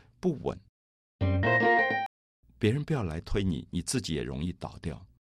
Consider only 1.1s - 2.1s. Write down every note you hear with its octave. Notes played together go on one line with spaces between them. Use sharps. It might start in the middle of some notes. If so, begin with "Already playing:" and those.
F#2 G3 C4
A#2 E4 C5 A#6
A#3 F4 A#4
C5 G5
G5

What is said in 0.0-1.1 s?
不稳，